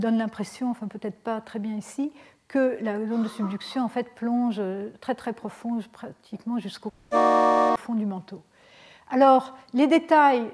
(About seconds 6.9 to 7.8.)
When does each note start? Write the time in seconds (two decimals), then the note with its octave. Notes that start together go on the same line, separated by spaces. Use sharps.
7.12 A#3 D#4 F#4 D5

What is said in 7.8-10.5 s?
fond du manteau. Alors, les détails